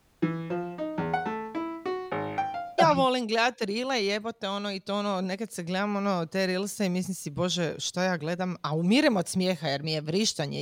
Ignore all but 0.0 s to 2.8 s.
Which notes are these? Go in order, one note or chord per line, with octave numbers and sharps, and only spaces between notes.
E3
F3
D#4
E2
F#5
A3
E4
F#4
G#1
G5
F5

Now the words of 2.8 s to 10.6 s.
Ja volim gledati rile, jebote ono i to ono, nekad se gledam ono te rilse i mislim si, bože, što ja gledam, a umirem od smijeha jer mi je vrištanje